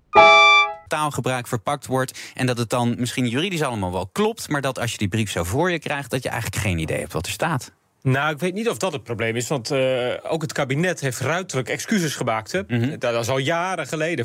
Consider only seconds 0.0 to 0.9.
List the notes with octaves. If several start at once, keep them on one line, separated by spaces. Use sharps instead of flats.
G#4 E5 G#5 D6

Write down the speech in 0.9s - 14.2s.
taalgebruik verpakt wordt. En dat het dan misschien juridisch allemaal wel klopt. Maar dat als je die brief zo voor je krijgt, dat je eigenlijk geen idee hebt wat er staat. Nou, ik weet niet of dat het probleem is. Want uh, ook het kabinet heeft ruiterlijk excuses gemaakt. Hè? Mm -hmm. Dat is al jaren geleden.